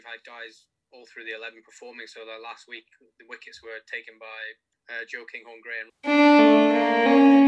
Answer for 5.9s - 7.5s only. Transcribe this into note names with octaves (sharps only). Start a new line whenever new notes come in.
D4
A3
A#3
C#4